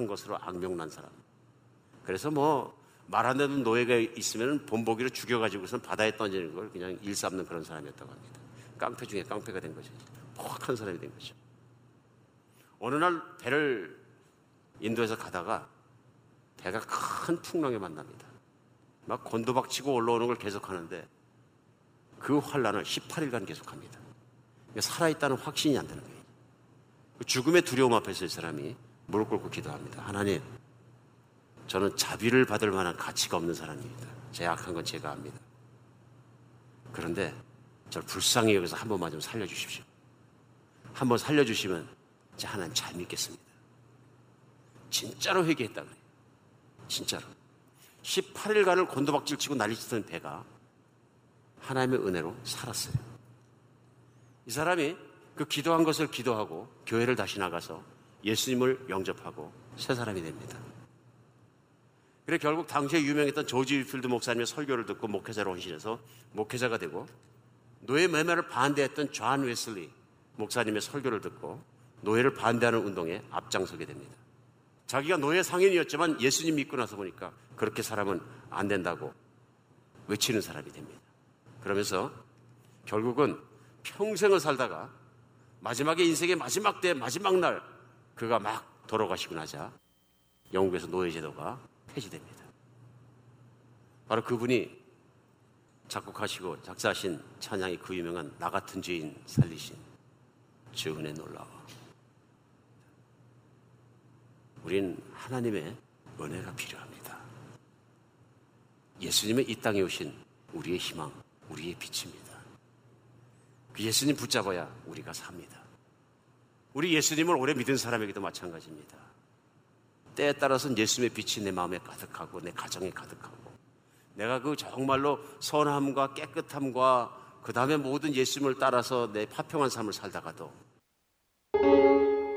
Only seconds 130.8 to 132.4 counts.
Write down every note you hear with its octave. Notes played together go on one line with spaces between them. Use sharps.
G#4
C#4
G#4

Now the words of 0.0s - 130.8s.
것으로 악명난 사람. 그래서 뭐 말안 되는 노예가 있으면 본보기로 죽여가지고선 바다에 던지는 걸 그냥 일삼는 그런 사람이었다고 합니다. 깡패 중에 깡패가 된 거죠. 포악한 사람이 된 거죠. 어느 날 배를 인도에서 가다가 배가 큰 풍랑에 만납니다. 막 곤도박 치고 올라오는 걸 계속하는데 그 환란을 18일간 계속합니다. 그러니까 살아있다는 확신이 안 되는 거예요. 그 죽음의 두려움 앞에서 이 사람이 무릎 꿇고 기도합니다. 하나님, 저는 자비를 받을 만한 가치가 없는 사람입니다. 제 악한 건 제가 압니다. 그런데 저를 불쌍히 여기서 한 번만 좀 살려주십시오. 한번 살려주시면 제 하나님 잘 믿겠습니다. 진짜로 회개했다 그래요. 진짜로. 18일간을 곤도박질 치고 난리치던 배가 하나님의 은혜로 살았어요. 이 사람이 그 기도한 것을 기도하고 교회를 다시 나가서 예수님을 영접하고 새 사람이 됩니다. 그래 결국 당시에 유명했던 조지 필드 목사님의 설교를 듣고 목회자로 헌신해서 목회자가 되고 노예 매매를 반대했던 존 웨슬리 목사님의 설교를 듣고 노예를 반대하는 운동에 앞장서게 됩니다. 자기가 노예 상인이었지만 예수님 믿고 나서 보니까 그렇게 사람은 안 된다고 외치는 사람이 됩니다. 그러면서 결국은 평생을 살다가 마지막에 인생의 마지막 때 마지막 날 그가 막 돌아가시고 나자 영국에서 노예제도가 폐지됩니다. 바로 그분이 작곡하시고 작사하신 찬양이 그 유명한 나 같은 죄인 살리신 주 은혜 놀라워. 우린 하나님의 은혜가 필요합니다. 예수님의 이 땅에 오신 우리의 희망, 우리의 빛입니다. 그 예수님 붙잡아야 우리가 삽니다. 우리 예수님을 오래 믿은 사람에게도 마찬가지입니다. 때에 따라서는 예수님의 빛이 내 마음에 가득하고 내 가정에 가득하고 내가 그 정말로 선함과 깨끗함과 그 다음에 모든 예수님을 따라서 내 파평한 삶을 살다가도